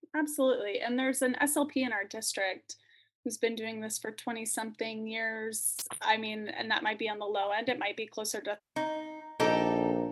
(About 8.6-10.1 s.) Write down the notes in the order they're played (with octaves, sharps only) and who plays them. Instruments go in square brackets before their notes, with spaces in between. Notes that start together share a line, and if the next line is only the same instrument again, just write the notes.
[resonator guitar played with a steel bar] D#4
[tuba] A#1 [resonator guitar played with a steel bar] D#4 G4 A4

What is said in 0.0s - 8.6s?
absolutely. And there's an SLP in our district who's been doing this for 20 something years. I mean, and that might be on the low end, it might be closer to